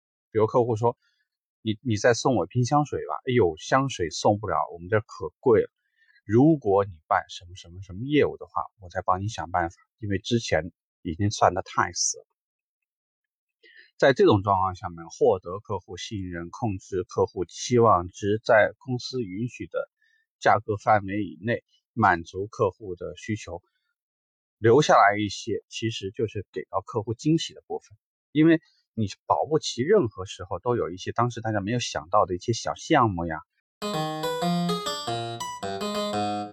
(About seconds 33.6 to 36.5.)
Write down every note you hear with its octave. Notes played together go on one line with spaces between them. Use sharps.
G#3
D#3
B4
F3
G#4
D4
A#2
B5
G2
G#3
G#3
G#2